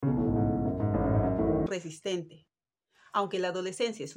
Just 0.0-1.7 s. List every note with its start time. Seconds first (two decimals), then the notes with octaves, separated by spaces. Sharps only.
0.03 C#3
0.07 B1 B2
0.17 A1 A2
0.26 G#2
0.36 G#2
0.65 F#2
0.80 G#2
0.94 A1 A2
1.04 F#2
1.13 G#2
1.23 F#2
1.38 A1 A2
1.47 D#3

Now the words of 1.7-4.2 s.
resistente. Aunque la adolescencia es